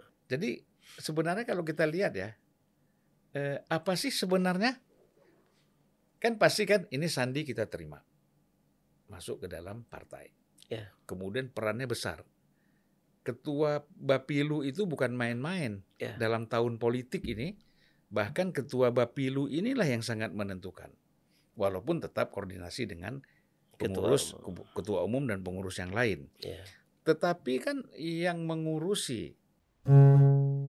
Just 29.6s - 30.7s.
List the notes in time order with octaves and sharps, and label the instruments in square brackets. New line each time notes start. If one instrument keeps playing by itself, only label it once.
[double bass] C#3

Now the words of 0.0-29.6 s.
Jadi sebenarnya kalau kita lihat ya, eh, apa sih sebenarnya? Kan pasti kan ini Sandi kita terima masuk ke dalam partai. Ya. Kemudian perannya besar. Ketua Bapilu itu bukan main-main Ya. dalam tahun politik ini. Bahkan ketua Bapilu inilah yang sangat menentukan. Walaupun tetap koordinasi dengan Ketua pengurus umum. ketua umum dan pengurus yang lain. Ya. Tetapi kan yang mengurusi